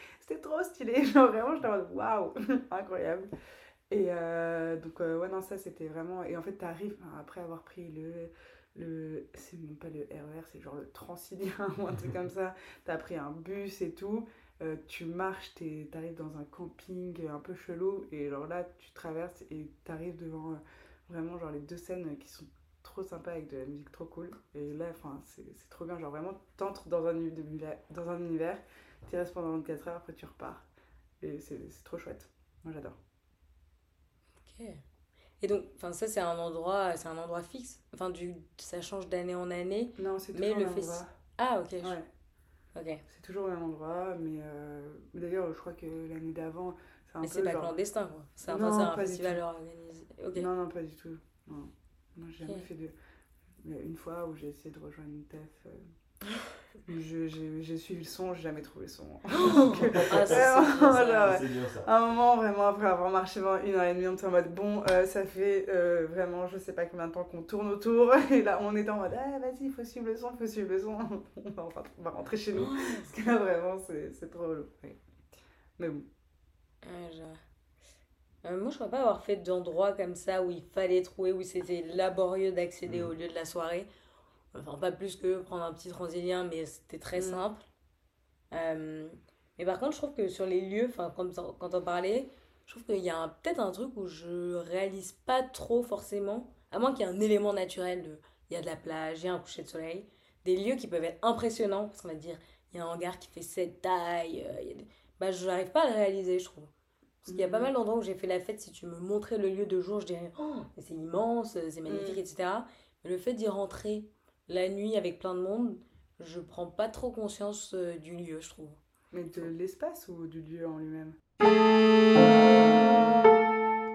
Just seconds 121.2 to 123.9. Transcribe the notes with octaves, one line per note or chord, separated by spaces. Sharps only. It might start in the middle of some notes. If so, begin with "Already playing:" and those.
A3 G#4 A5
D#3 A#3 C4
A4